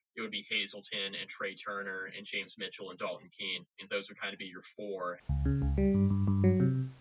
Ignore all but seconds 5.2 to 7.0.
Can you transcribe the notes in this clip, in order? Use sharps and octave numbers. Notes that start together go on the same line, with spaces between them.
C#2
C#3
C#2
G3
G2
G2
G2
F#3
C3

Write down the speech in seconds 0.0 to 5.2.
it would be Hazelton and Tre Turner and James Mitchell and Dalton Keene, and those would kind of be your four.